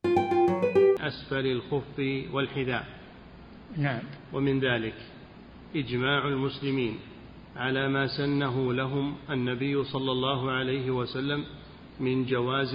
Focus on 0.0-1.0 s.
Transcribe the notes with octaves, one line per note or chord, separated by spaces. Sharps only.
F4
G5
F4
F#3
B4
G4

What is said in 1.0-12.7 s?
أسفل الخف والحذاء. نعم. ومن ذلك إجماع المسلمين على ما سنه لهم النبي صلى الله عليه وسلم من جواز